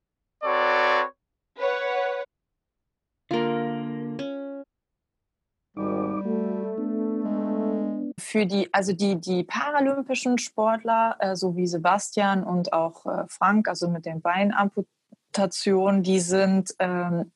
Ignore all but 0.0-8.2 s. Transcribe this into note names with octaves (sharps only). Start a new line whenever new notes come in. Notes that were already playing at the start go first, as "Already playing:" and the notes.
C4 F#4 A4 B4 C#5 D5
B4 C#5 F#5
D3 A#3 F4 A#4
C#4
G#1 D#2 G3 D#4 D6
A3 F#4
B3 D4
G#3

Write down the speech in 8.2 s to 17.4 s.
für die, also die, die paralympischen Sportler, äh, so wie Sebastian und auch äh, Frank, also mit den Beinamputationen, die sind ähm,